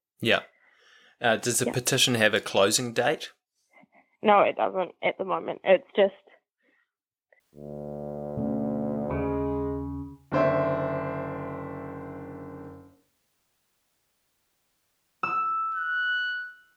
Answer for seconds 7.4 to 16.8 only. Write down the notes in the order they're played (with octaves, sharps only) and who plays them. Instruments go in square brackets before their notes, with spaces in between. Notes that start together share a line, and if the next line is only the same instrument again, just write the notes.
[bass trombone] D2
[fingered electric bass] B2 A3 C#4
[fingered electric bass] D#2 [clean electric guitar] C#3 [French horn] G#3
[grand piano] F#1 D3 D4 C5 C#5 E5
[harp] E6
[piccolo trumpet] F#6